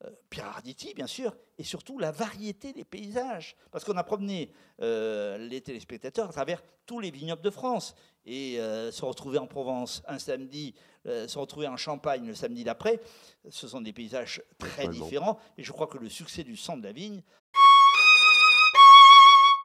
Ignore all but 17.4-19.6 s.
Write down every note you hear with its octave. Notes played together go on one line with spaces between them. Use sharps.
C#6
D#6
C#6